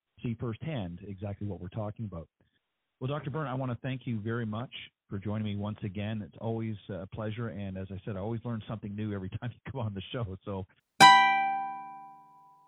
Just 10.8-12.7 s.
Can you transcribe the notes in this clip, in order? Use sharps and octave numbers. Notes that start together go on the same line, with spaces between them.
G5 B5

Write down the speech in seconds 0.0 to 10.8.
see firsthand exactly what we're talking about. Well, Dr. Bern, I want to thank you very much for joining me once again. It's always a pleasure, and as I said, I always learn something new every time you come on the show. So